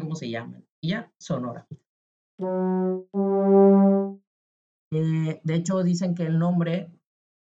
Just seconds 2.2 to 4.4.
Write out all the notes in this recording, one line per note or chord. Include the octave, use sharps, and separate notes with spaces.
F#3
G3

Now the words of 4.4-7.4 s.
Eh, de hecho, dicen que el nombre